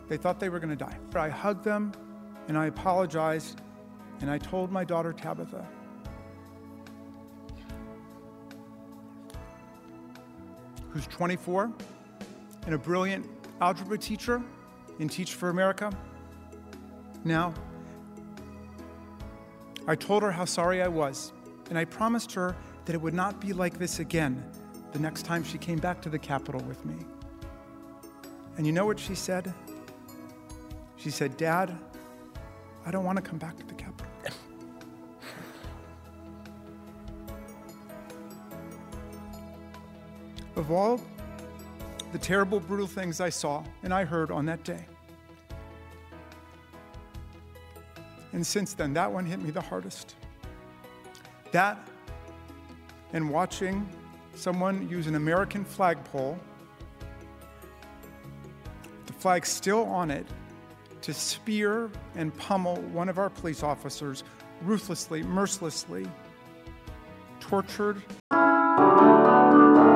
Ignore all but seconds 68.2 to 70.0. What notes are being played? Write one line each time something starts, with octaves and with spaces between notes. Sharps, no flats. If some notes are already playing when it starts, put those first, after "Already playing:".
C#4 E4
D3 F#3 G3 A#5
D3 A3
B3
D4
A2 D#3 A3 F5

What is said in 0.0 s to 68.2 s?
They thought they were going to die. I hugged them and I apologized and I told my daughter Tabitha, who's 24 and a brilliant algebra teacher in Teach for America. Now, I told her how sorry I was, and I promised her that it would not be like this again the next time she came back to the Capitol with me. And you know what she said? She said, Dad, I don't want to come back to the Capitol. of all the terrible, brutal things I saw and I heard on that day, and since then, that one hit me the hardest. That and watching someone use an American flagpole, the flag still on it, to spear and pummel one of our police officers ruthlessly, mercilessly, tortured